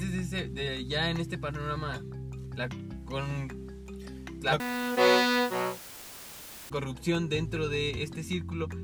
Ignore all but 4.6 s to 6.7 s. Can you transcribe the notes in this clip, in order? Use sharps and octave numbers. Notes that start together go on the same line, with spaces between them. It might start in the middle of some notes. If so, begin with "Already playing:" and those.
Already playing: B3
B2 F#3 B3
B2 F#3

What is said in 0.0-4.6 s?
desde ese- de- ya en este panorama, la, con la La-